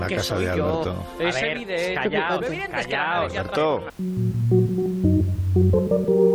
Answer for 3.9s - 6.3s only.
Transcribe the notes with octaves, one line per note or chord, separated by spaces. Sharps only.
F#3
A#2
A#2
F#3 F#4
F#3
F#4
F#3
F#2 D#4
F#2
F#2
F#3 F#4
F#3 A4 C5
F#3 A#4 D5
F#3 G4 A#4